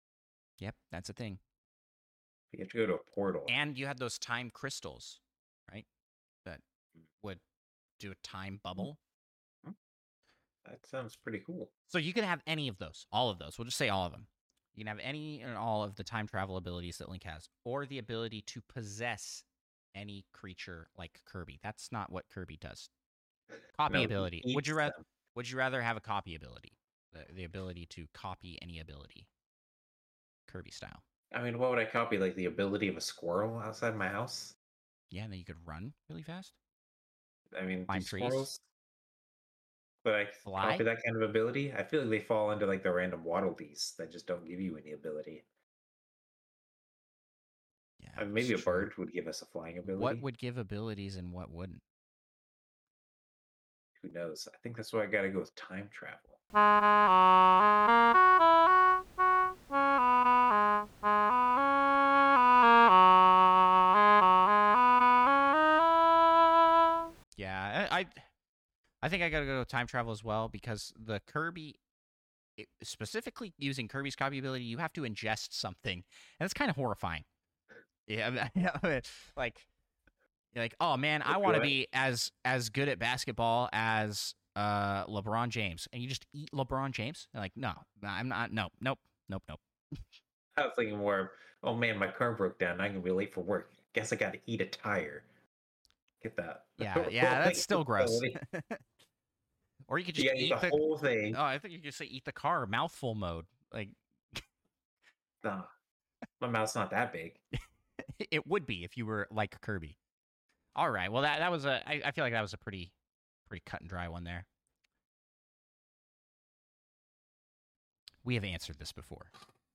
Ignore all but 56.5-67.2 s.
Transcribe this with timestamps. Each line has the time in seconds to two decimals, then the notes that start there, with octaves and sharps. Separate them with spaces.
56.55 G#3
56.81 G#3
57.08 F#3
57.61 G#3
57.88 A#3
58.14 F#4
58.39 E4
58.67 F#4
59.19 F#4
59.72 C#4
59.98 B3
60.25 B3
60.51 G#3
61.04 G#3
61.30 B3
61.57 C#4
62.36 B3
62.63 A#3
62.89 F#3
63.95 G#3
64.21 F#3
64.47 G#3
64.74 B3
65.00 B3
65.27 C#4
65.53 D#4
65.79 E4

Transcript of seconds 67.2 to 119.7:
Yeah, I, I, I think I gotta go time travel as well because the Kirby, it- specifically using Kirby's copy ability, you have to ingest something, and it's kind of horrifying. Yeah, like, like, oh man, I want to be as as good at basketball as uh LeBron James, and you just eat LeBron James. And like, no, I'm not. Nope, nope, nope, nope. I was thinking more, oh man, my car broke down. I'm gonna be late for work. Guess I got to eat a tire. Get that? Yeah, yeah, that's still gross. or you could just eat the the. whole thing. Oh, I think you could say eat the car, mouthful mode. Like Nah, my mouth's not that big. it would be if you were like Kirby. All right. Well, that that was a. I, I feel like that was a pretty, pretty cut and dry one there. We have answered this before.